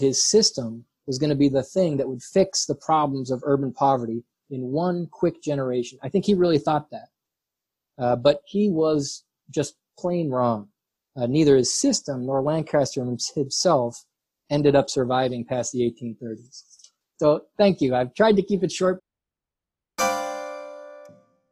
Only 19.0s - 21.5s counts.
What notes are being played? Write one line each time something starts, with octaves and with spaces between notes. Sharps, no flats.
D4 C5 D5 F5 G5 B5